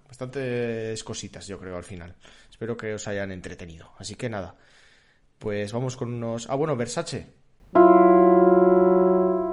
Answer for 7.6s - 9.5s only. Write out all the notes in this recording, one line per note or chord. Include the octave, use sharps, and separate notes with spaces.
F#3 E4 F4